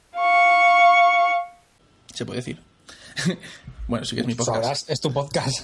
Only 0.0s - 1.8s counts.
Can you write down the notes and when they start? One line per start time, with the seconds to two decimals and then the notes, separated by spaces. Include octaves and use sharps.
0.18 F5 C#6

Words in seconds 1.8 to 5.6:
¿Se puede decir? bueno, sí que es mi podcast. sabrás, es tu podcast.